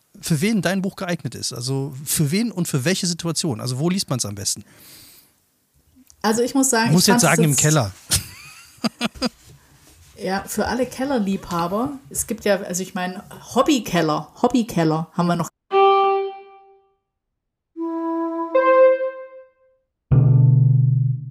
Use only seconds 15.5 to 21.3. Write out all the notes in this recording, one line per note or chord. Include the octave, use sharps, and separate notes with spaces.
G4
E4
C5
B2 D3 A3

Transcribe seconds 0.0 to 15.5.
für wen dein Buch geeignet ist? Also für wen und für welche Situation? Also wo liest man es am besten? Also ich muss sagen, ich jetzt fand's sagen im Keller. Ja, für alle Kellerliebhaber, es gibt ja, also ich meine, Hobbykeller, Hobbykeller haben wir noch